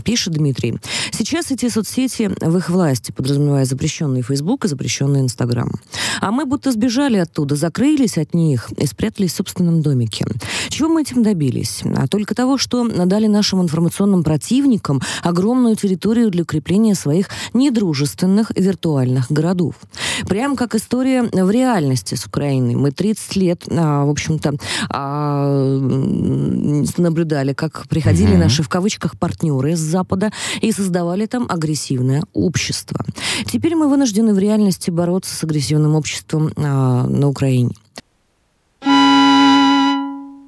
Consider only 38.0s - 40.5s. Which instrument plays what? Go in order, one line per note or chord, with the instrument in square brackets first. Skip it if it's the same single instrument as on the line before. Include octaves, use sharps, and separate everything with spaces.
[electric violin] C#4 B5